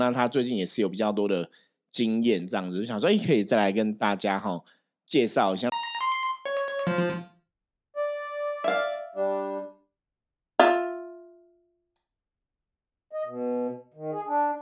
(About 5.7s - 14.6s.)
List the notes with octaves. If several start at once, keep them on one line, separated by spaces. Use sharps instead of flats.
A#5
C6
C#5
F3
D5
E5 F5
G3 D4
F4 E5
D#5
B2
D#3
G#4
D4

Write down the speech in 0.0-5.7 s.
那他最近也是有比较多的经验，这样子就想说，哎，可以再来跟大家哈介绍一下。